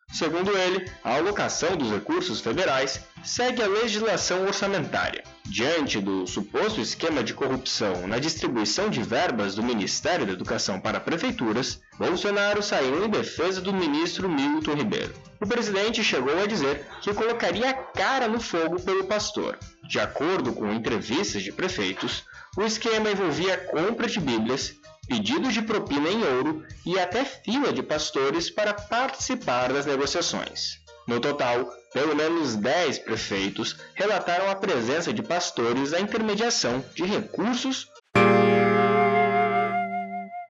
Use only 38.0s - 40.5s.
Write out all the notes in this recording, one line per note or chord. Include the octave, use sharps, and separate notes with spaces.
A#2 G3 G#4 F5 D7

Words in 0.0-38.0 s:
Segundo ele, a alocação dos recursos federais segue a legislação orçamentária. Diante do suposto esquema de corrupção na distribuição de verbas do Ministério da Educação para prefeituras, Bolsonaro saiu em defesa do ministro Milton Ribeiro. O presidente chegou a dizer que colocaria a cara no fogo pelo pastor. De acordo com entrevistas de prefeitos, o esquema envolvia compra de Bíblias, pedidos de propina em ouro e até fila de pastores para participar das negociações. No total, pelo menos 10 prefeitos relataram a presença de pastores na intermediação de recursos